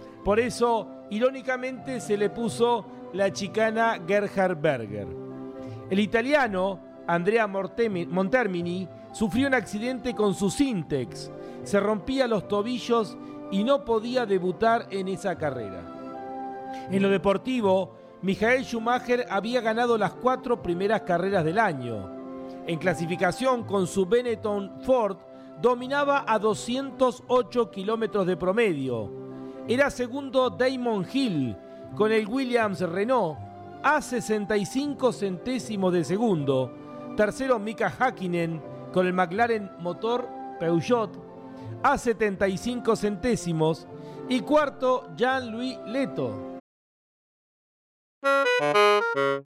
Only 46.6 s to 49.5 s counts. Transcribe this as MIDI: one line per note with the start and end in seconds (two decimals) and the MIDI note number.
48.25 48.44 61
48.45 48.58 71
48.60 48.71 50
48.74 48.99 56
49.00 49.13 70
49.15 49.34 49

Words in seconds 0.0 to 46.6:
Por eso, irónicamente, se le puso la chicana Gerhard Berger. El italiano Andrea Montermini sufrió un accidente con su Sintex, se rompía los tobillos y no podía debutar en esa carrera. En lo deportivo, Michael Schumacher había ganado las cuatro primeras carreras del año. En clasificación con su Benetton Ford dominaba a 208 kilómetros de promedio. Era segundo Damon Hill con el Williams Renault a 65 centésimos de segundo. Tercero Mika Hakkinen con el McLaren motor Peugeot a 75 centésimos. Y cuarto Jean-Louis Leto,